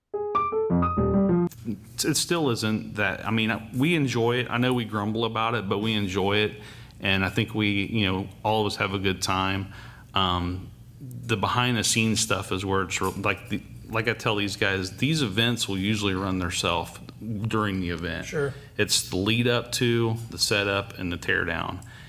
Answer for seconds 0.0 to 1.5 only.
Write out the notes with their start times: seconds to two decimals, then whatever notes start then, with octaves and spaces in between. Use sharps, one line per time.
0.14 G#4
0.35 D6
0.52 A4
0.70 F2
0.82 D#6
0.97 D#1
1.14 G3
1.29 F3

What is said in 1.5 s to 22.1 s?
it still isn't that. I mean, we enjoy it. I know we grumble about it, but we enjoy it, and I think we, you know, all of us have a good time. Um, the behind the scenes stuff is where it's like the, like I tell these guys, these events will usually run themselves during the event. Sure. It's the lead up to the setup and the tear down.